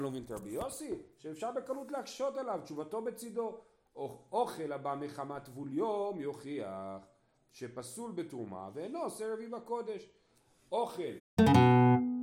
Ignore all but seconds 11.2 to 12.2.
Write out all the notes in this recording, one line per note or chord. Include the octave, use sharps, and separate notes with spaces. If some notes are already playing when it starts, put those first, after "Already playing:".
A3
C#3
B2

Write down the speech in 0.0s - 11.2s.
לא מבין את רבי יוסי? שאפשר בקלות להקשות עליו, תשובתו בצידו. אוכל הבא מחמת טבול יום יוכיח שפסול בתרומה ואינו עושה רבי בקודש. אוכל